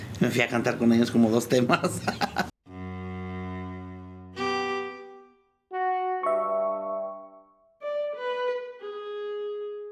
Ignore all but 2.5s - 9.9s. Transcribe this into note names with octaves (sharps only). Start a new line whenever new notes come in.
F#2
B3 G4
F#4
G2 E5 C#6
D5
B4
G#4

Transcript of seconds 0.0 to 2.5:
Me fui a cantar con ellos como dos temas.